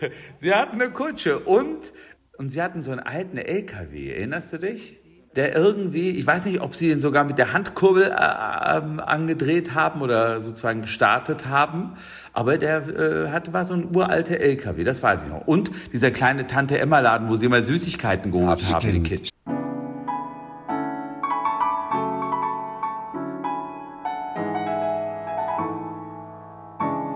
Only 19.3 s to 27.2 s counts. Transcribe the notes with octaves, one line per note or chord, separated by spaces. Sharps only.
C#3 E3 B3 D4
G#5 B5
D3 A3 C#4 E4 F#5 A5
C#6
G#5 B5
A5 C#6
B5 D6
C#3 F#3 A3 A5 C#6
C#6
B5
A5 C#6
A5 C#6
D3 F#3 C#4 E4
G#5 B5
F#5 A5
G#2 E3 G#3
F#5
E5 G#5
E5 G#5
E5 G#5
F#5 A5
G#5 B5
G#2 E3 A3 E4 A5 C#6
C#3 E3 G#3 D4 A5 C#6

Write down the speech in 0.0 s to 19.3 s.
Sie hatten eine Kutsche und, und sie hatten so einen alten LKW, erinnerst du dich? Der irgendwie, ich weiß nicht, ob sie ihn sogar mit der Handkurbel äh, ähm, angedreht haben oder sozusagen gestartet haben, aber der äh, hatte war so ein uralter LKW, das weiß ich noch. Und dieser kleine Tante Emma Laden, wo sie immer Süßigkeiten geholt ja, haben, die Kids.